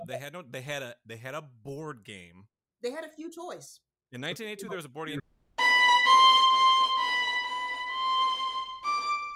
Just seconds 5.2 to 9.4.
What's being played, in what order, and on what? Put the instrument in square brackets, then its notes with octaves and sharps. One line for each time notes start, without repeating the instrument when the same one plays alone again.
[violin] B5
C6
C6
B5
B5
C6
D6